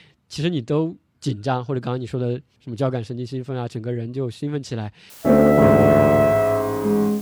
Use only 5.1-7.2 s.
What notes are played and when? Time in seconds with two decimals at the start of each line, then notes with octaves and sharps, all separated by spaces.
5.25 D2 A3 C4 C#4 E5
5.58 A1 G#2
6.84 G#3